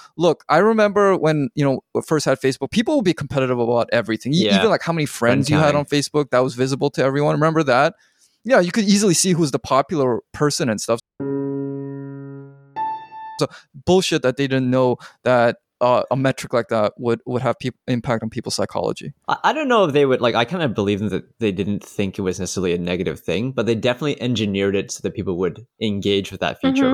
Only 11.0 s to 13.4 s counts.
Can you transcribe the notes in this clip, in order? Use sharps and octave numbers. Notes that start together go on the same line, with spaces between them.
C#3
A5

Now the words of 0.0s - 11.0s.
Look, I remember when, you know, first had Facebook, people would be competitive about everything. Yeah. Even like how many friends you had on Facebook that was visible to everyone. Remember that? Yeah, you could easily see who's the popular person and stuff.